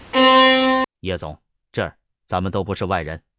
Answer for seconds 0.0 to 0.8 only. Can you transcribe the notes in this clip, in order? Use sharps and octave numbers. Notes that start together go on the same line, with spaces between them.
C4